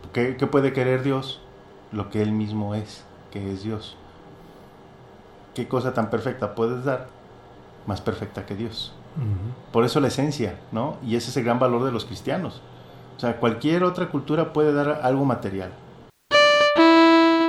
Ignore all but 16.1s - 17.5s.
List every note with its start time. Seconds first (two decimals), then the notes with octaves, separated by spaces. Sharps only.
16.32 D5
16.76 E4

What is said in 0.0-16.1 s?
¿Qué, ¿Qué puede querer Dios? Lo que Él mismo es, que es Dios qué cosa tan perfecta puedes dar, más perfecta que Dios. Por eso la esencia, ¿no? Y ese es el gran valor de los cristianos. O sea, cualquier otra cultura puede dar algo material,